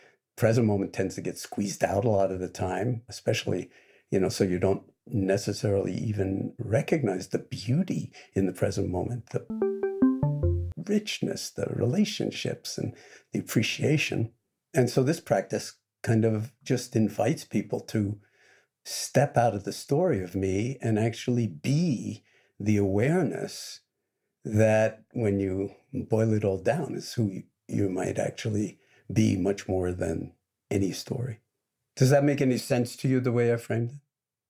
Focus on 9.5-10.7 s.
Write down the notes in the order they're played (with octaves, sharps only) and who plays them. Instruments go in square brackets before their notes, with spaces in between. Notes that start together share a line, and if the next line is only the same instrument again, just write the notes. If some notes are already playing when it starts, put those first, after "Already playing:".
Already playing: [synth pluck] A3
G4
G4
C4
D3
F2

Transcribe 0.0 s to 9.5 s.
present moment tends to get squeezed out a lot of the time especially you know so you don't necessarily even recognize the beauty in the present moment the